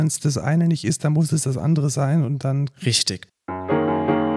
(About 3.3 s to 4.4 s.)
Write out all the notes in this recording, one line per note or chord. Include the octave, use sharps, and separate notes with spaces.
F#2
D#3 A#3 C#4 G#4
F#2
D#3 A#3 C#4 G#4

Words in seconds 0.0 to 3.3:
Wenn es das eine nicht ist, dann muss es das andere sein und dann Richtig,